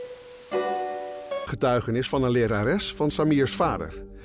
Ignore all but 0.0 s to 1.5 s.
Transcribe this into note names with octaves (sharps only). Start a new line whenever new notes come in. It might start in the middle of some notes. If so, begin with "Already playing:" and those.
Already playing: B4
D4 F#4 B4
C#5